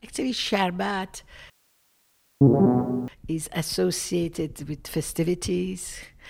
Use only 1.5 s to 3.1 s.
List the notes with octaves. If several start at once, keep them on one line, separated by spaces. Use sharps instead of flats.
C#3
A#2
C#3
G3
B2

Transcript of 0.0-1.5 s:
Actually, sharbat